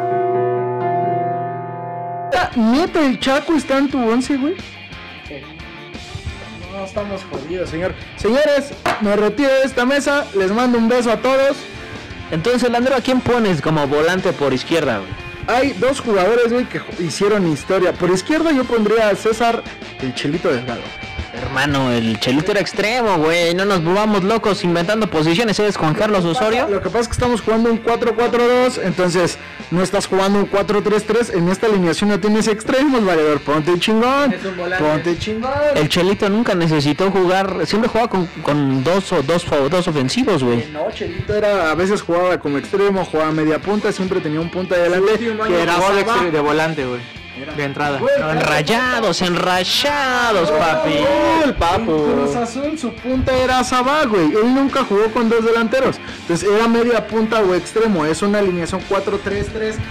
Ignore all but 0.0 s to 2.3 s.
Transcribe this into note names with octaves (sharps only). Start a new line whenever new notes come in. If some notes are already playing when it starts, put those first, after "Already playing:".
Already playing: B2 F4
B2
B2
B2
E3 F4
C3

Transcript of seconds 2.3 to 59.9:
¿Neta, neta el Chaco está en tu once, güey? No, estamos jodidos, señor. Señores, me retiro de esta mesa. Les mando un beso a todos. Entonces, Landero, ¿a quién pones como volante por izquierda, güey? Hay dos jugadores, güey, que hicieron historia. Por izquierda yo pondría a César el Chelito Delgado. Hermano, el Chelito era extremo, güey. No nos volvamos locos inventando posiciones. ¿Eres Juan Carlos Osorio? Lo que pasa es que estamos jugando un 4-4-2, entonces no estás jugando un 4-3-3. En esta alineación no tienes extremos, valedor. Ponte chingón. Es un volante. Ponte chingón. El Chelito nunca necesitó jugar. Siempre jugaba con, con dos o dos, dos ofensivos, güey. No, Chelito era, a veces jugaba como extremo, jugaba media punta, siempre tenía un punta adelante que era jugó de, Saba. extre- de volante, güey. De entrada. No, enrayados, enrayados, papi. El papu. Cruz Azul, su punta era Sabá, güey. Él nunca jugó con dos delanteros. Entonces era media punta o extremo. Es una alineación 4-3-3.